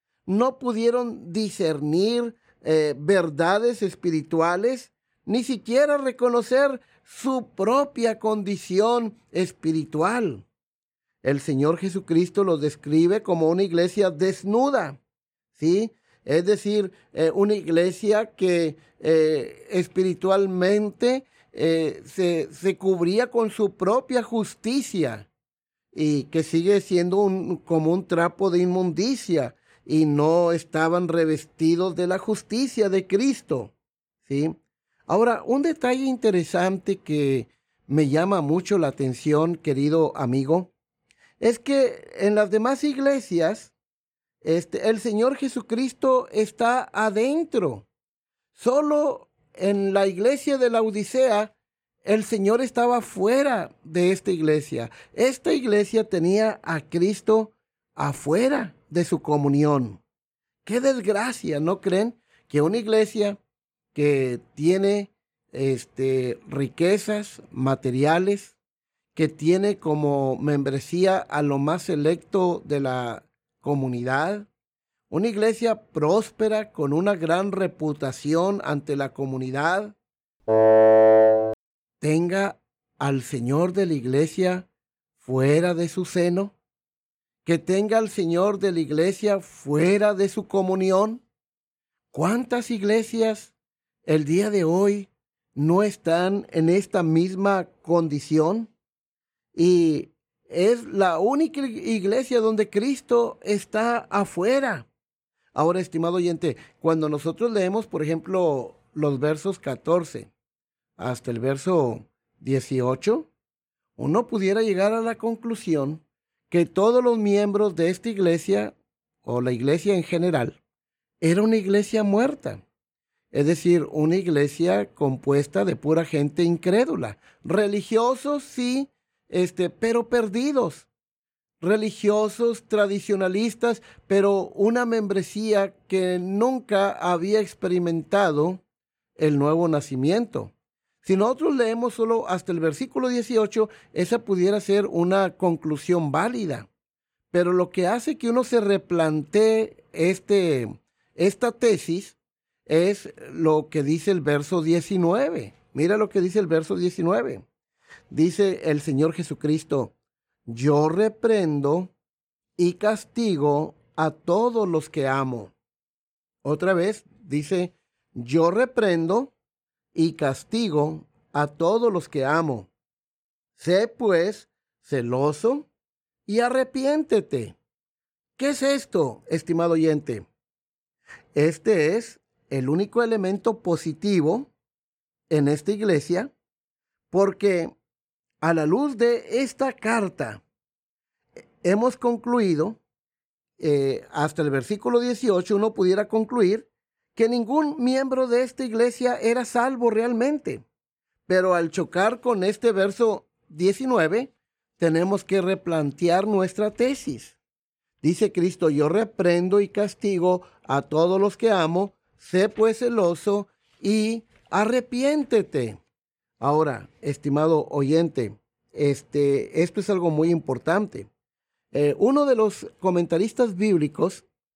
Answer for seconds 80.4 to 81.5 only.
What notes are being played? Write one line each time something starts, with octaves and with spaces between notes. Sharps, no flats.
A2